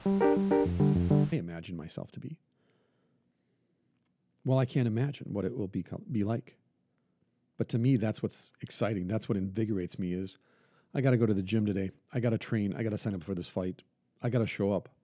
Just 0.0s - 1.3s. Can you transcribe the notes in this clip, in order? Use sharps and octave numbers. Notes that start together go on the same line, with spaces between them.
G3
D4 G4 A#4
G3
D4 G4 A#4
F2
D3 G3
F2
D3 G3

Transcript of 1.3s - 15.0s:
imagine myself to be. Well, I can't imagine what it will be, be like. But to me, that's what's exciting. That's what invigorates me is I got to go to the gym today. I got to train. I got to sign up for this fight. I got to show up.